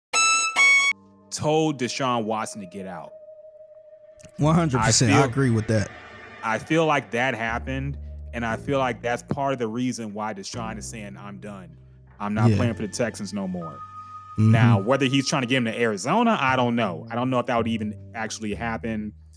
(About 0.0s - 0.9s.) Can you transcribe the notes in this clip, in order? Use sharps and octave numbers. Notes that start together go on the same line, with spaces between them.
E6
C#6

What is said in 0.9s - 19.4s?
told Deshaun Watson to get out. 100. I percent feel- I agree with that. I feel like that happened, and I feel like that's part of the reason why Deshaun is saying, I'm done. I'm not Yeah. playing for the Texans no more. Mhm. Now, whether he's trying to get him to Arizona, I don't know. I don't know if that would even actually happen.